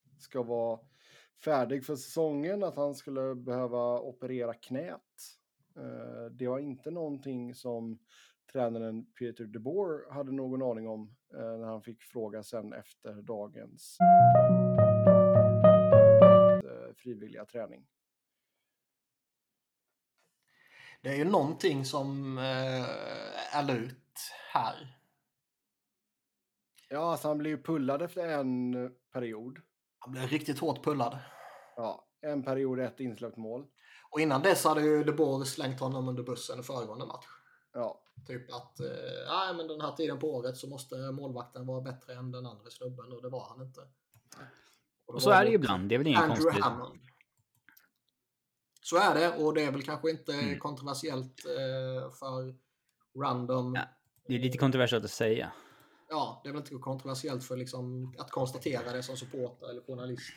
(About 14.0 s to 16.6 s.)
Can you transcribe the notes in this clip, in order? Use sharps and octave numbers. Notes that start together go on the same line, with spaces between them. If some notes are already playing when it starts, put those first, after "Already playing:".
Already playing: F#3 F5
B2
D#5
F#3
A2 D#5
F#3 D5
A2 D#5
F#3 D#5
A2 C#5
F#3 D5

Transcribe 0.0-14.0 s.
ska vara färdig för säsongen, att han skulle behöva operera knät. Eh, det var inte någonting som tränaren Peter DeBoer hade någon aning om eh, när han fick fråga sen efter dagens